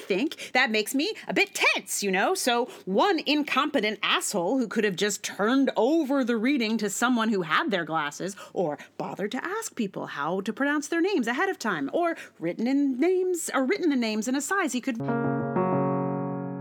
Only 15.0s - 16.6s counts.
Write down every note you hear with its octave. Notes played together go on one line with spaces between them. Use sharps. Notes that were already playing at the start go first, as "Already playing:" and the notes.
Already playing: C#3
A#3
C#3
C#3
F#3
C#3